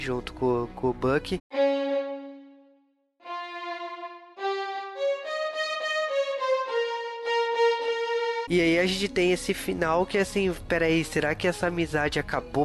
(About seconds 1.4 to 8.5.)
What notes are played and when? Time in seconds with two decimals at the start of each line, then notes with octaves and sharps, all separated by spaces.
1.53 C#4
3.24 F4
4.39 G4
4.96 C#5
5.26 D#5
5.53 D#5
5.82 D#5
6.11 C#5
6.40 C5
6.68 A#4
7.25 A#4
7.54 A#4
7.83 A#4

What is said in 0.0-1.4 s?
Junto com, com o Buck.